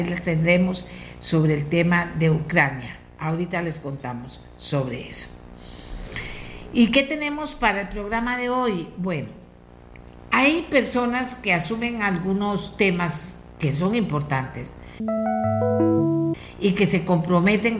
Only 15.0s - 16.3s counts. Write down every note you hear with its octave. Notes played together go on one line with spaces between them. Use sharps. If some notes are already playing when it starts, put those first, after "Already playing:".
Already playing: A3
E5
A3
F#5
G#2 E5
B4
A3
E4
D3